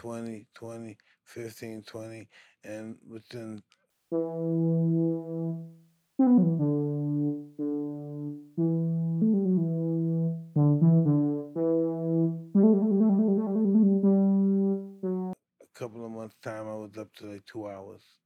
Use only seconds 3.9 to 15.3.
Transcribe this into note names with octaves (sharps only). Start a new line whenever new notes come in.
E3
C4
B3
F#3
E3
D3
D3
E3
A3
G3
F#3
E3
D3
E3
D3
E3
G3
A3
G3
A3
G3
A3
G3
A3
G3
A3
G3
A3
G3
A3
G3
G3
F#3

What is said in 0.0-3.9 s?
20, 20, 15, 20. And within